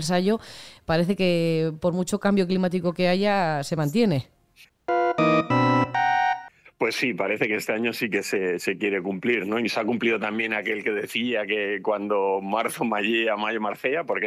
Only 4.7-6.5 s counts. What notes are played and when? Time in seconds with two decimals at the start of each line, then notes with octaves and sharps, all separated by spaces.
4.88 F4 B4 F5
5.18 E3 A#3 D#4 D#5 D6 D#6
5.50 B2 C4 D4 B5 E6
5.94 F#5 G5 A#5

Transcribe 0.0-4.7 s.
sayo, parece que por mucho cambio climático que haya se mantiene.